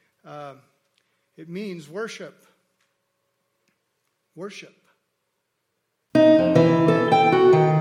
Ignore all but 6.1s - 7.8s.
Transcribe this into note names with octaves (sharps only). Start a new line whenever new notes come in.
D#4
F2
E3
A4
G5
F#4
D#3